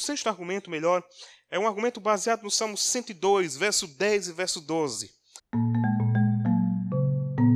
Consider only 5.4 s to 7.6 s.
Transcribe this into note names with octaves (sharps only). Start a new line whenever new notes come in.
A#2 A#3
A#3
G#3
A#2
G#3
F#3 A#3
C#3
A#2 B3